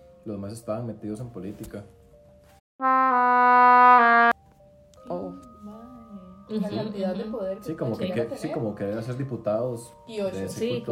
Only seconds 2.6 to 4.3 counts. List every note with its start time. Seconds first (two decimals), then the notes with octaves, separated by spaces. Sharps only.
2.82 C4
3.11 B3
3.99 A#3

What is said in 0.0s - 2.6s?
Los Maes estaban metidos en política.